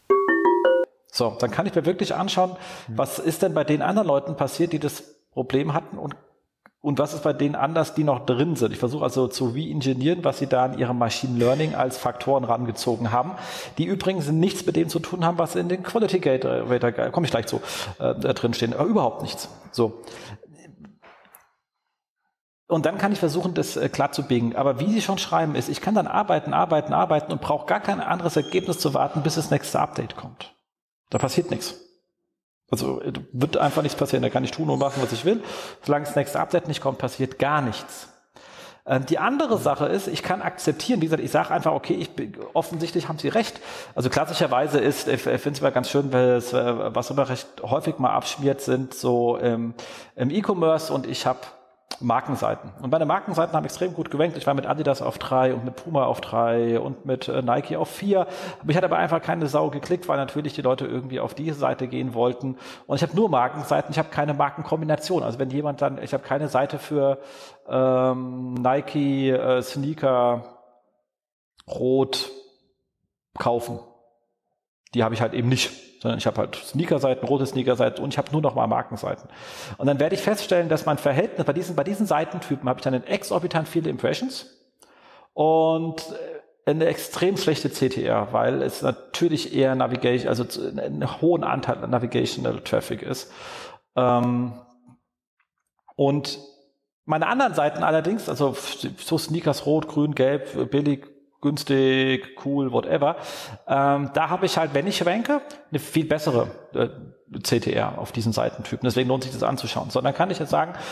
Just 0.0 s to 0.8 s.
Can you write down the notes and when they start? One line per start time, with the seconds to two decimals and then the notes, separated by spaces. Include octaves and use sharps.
0.10 G4
0.28 E4
0.45 F4
0.65 C5